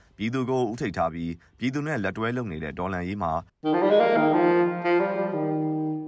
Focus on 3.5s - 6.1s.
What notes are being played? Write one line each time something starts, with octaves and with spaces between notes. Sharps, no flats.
D#3
F3
G3
G#3
A#3
D#3
F3
F3
G3
G3
D#3